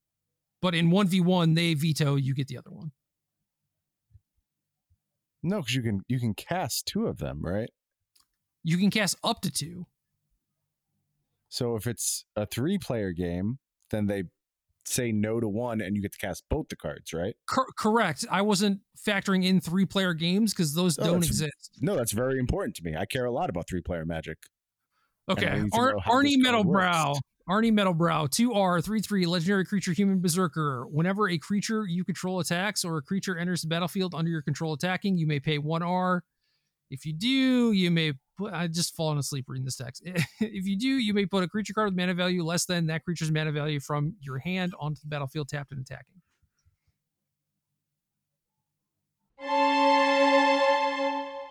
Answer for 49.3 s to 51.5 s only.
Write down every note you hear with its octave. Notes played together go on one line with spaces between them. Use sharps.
C#4 A5 C6